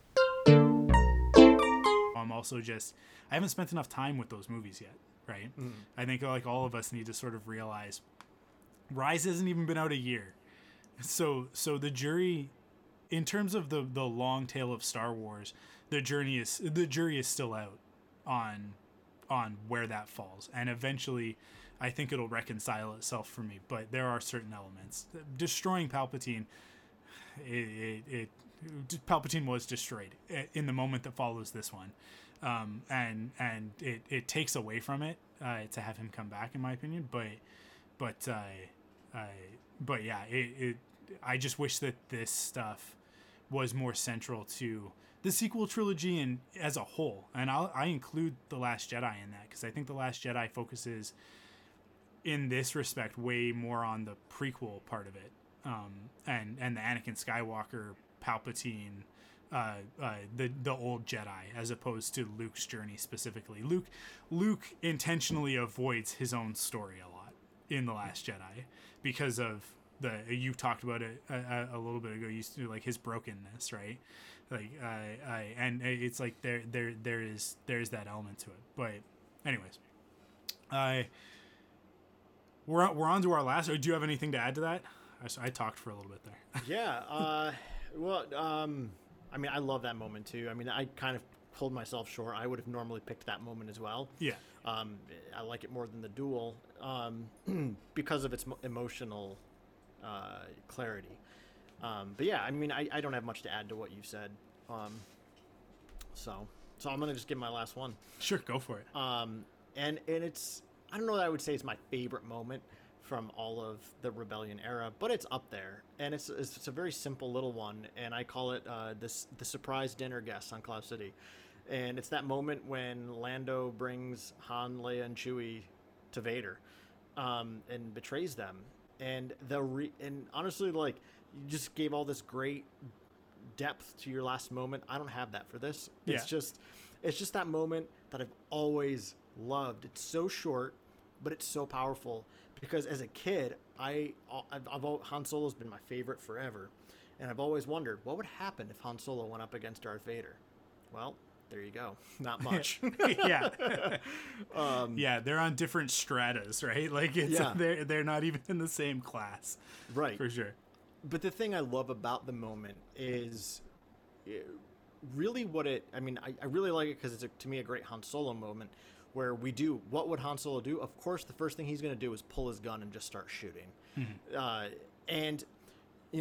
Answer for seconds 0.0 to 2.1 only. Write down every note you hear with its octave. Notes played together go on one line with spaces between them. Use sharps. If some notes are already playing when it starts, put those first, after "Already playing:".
C5 F6
D3 A#3 D4 A4
B1 A#5
C4 E4 A4 C5 C#5
A#5 D6
G#4 C6